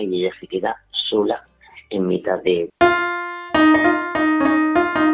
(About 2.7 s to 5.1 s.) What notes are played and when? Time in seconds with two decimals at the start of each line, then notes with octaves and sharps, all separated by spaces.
2.81 F4
3.54 D#4
3.74 D#4
3.84 F4
4.15 D#4
4.40 C#4
4.45 D#4
4.75 F4
4.96 D#4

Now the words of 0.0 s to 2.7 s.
y ella se queda sola en mitad de,